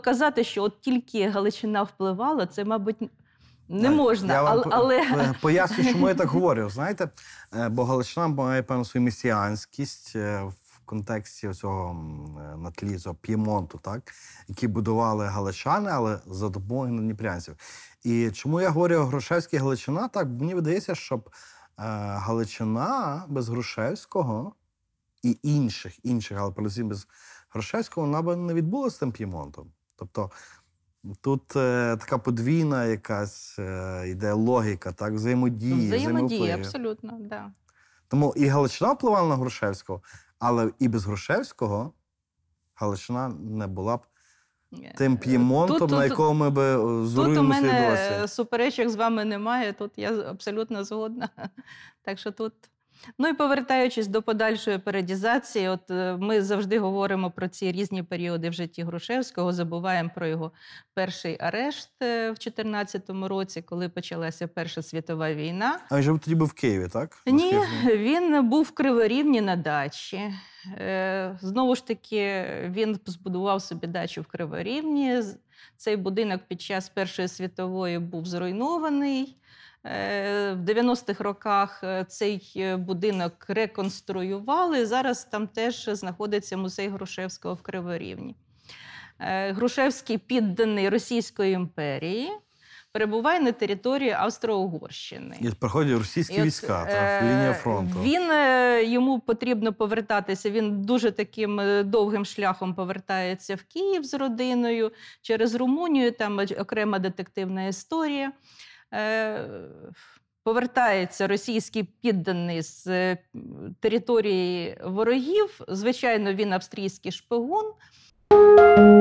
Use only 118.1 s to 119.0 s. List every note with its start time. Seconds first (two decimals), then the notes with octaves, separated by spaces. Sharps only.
118.31 G#4
118.58 F5
118.77 G#3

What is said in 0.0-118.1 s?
казати, що от тільки Галичина впливала, це, мабуть, не Так, можна. Я вам але, по- поясню, чому я так говорю. Знаєте, Е, бо Галичина має певну свою месіанськість е, в контексті цього е, на тлі цього П'ємонту, так, які будували галичани, але за допомогою дніпрянців. І чому я говорю Грушевський Галичина? Так, мені видається, щоб е, Галичина без Грушевського і інших, інших, але передусім без Грушевського, вона би не відбулася з тим П'ємонтом. Тобто Тут е, така подвійна якась е, йде логіка, так, взаємодії, взаємовпливів. абсолютно, да. Тому і Галичина впливала на Грушевського, але і без Грушевського Галичина не була б тим п'ємонтом, Тут- на якому ми би е, Тут у мене суперечок з вами немає. Тут я абсолютно згодна. Так що тут. Ну і повертаючись до подальшої періодізації, от е, ми завжди говоримо про ці різні періоди в житті Грушевського, забуваємо про його перший арешт е, в 2014 році, коли почалася Перша світова війна. А він же тоді був в Києві, так? Ні, він був в Криворівні на дачі. Е, Знову ж таки, він збудував собі дачу в Криворівні. Цей будинок під час Першої світової був зруйнований. Е, В 90-х роках е, цей е, будинок реконструювали. Зараз там теж знаходиться музей Грушевського в Криворівні. Грушевський підданий Російської імперії. Перебуває на території Австро-Угорщини. І приходять російські І от, війська, так, е, лінія фронту. Він йому потрібно повертатися. Він дуже таким довгим шляхом повертається в Київ з родиною через Румунію. Там окрема детективна історія. Е, Повертається російський підданий з е, території ворогів. Звичайно, він австрійський шпигун.